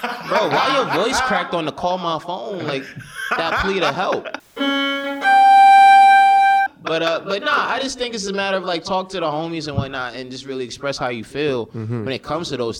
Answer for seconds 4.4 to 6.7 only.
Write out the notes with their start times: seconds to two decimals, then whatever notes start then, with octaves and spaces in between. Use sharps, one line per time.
4.57 C#4
5.22 G5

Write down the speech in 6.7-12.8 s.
But uh, but nah, I just think it's a matter of like talk to the homies and whatnot, and just really express how you feel when it comes to those